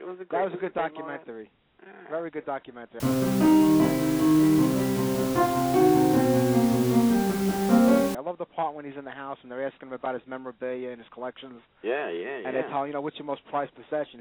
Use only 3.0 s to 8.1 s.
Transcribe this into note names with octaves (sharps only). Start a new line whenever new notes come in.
C3
G3
G3 D#4
D#3
C3 E4
D#3
D#3
G3
C3
G3
C3
C3
C3 F4
C3
D#3 F#4
C3
B2 C4
B2
A#3
B2
A#3
G3
G3
G3
A#3 C4
G3 C#4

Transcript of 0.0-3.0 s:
It was a That was a good great documentary. Very good documentary.